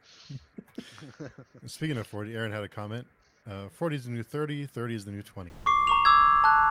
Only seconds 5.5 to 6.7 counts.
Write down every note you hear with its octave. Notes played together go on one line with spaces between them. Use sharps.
C#6 D6 C7
A#5 C#6 F7
D6 E6 G#6
A5 F#6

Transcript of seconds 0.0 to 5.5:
Speaking of 40, Aaron had a comment. Uh, 40 is the new 30, 30 is the new 20.